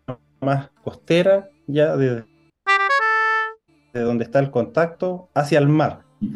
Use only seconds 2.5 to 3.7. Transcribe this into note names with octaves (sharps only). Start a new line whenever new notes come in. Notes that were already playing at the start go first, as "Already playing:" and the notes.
G4
G4
C#5
A4